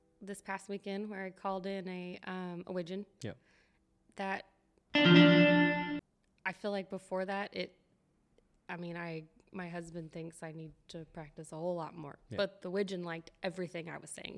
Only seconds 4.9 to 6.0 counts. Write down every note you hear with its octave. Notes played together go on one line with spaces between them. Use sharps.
D4
F3
D4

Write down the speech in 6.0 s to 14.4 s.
I feel like before that it I mean I my husband thinks I need to practice a whole lot more. Yeah. But the widgeon liked everything I was saying.